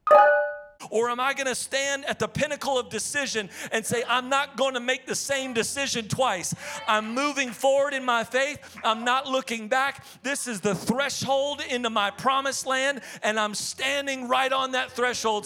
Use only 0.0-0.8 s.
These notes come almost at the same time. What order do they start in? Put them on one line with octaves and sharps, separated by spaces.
D#6 D5 G#5 F#6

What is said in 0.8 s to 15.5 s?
Or am I going to stand at the pinnacle of decision and say, I'm not going to make the same decision twice? I'm moving forward in my faith. I'm not looking back. This is the threshold into my promised land, and I'm standing right on that threshold